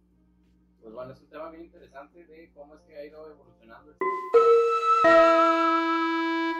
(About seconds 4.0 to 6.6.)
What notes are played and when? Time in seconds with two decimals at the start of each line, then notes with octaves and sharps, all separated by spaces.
4.01 F#4
4.34 A#4 E6
5.04 E4 E5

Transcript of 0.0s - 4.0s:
Pues bueno, es un tema bien interesante de cómo es que ha ido evolucionando el